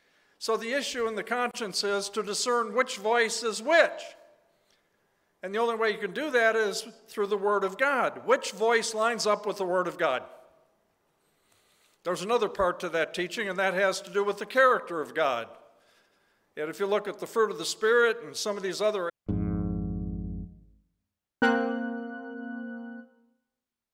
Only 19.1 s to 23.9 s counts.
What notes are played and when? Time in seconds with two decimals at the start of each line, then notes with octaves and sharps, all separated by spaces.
19.29 G#1 F2 G#2
21.42 A#3 C4 F#6